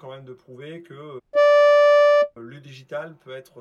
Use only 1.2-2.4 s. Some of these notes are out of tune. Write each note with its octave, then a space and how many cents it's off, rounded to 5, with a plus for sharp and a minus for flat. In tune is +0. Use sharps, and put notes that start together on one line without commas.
D5 -10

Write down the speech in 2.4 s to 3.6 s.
le digital peut être